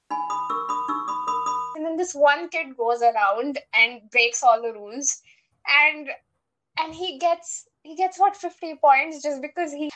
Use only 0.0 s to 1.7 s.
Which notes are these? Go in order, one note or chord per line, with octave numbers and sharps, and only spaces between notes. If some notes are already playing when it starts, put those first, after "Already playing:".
D#4 G#5 B5
B5 D#6
A#4 C#6 E6
B5 D#6
D#4 C#6 E6
B5 D#6
A#4 B5 D#6
B5 D#6